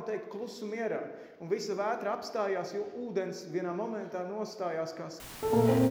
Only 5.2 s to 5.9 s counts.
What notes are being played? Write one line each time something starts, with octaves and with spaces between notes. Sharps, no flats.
A4
A#2 A3 A#3 A#4
C4 C5